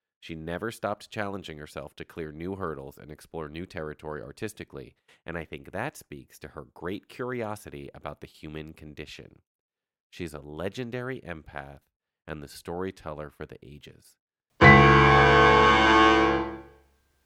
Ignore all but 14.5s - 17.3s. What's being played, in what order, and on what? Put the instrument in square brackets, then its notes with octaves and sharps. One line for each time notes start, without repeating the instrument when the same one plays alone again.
[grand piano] C#2 B6 [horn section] A2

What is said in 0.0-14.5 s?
She never stopped challenging herself to clear new hurdles and explore new territory artistically, and I think that speaks to her great curiosity about the human condition. She's a legendary empath and the storyteller for the ages.